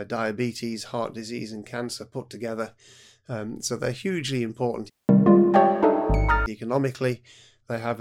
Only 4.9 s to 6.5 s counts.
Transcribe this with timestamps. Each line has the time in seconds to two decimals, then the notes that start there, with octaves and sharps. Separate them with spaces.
5.09 C3 D#3 G3
5.26 G3 G#3 F4
5.54 G4 C#5 D5 E5 G5 A5
5.83 D4 D#4 A4 D#5 E5
6.09 G#1 C#7
6.29 A#5 D#6 F6 A6